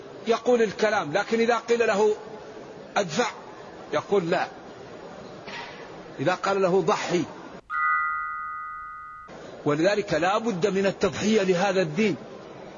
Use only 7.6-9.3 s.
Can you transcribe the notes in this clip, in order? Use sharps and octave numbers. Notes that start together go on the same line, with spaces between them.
D#6 F6 F#6 B6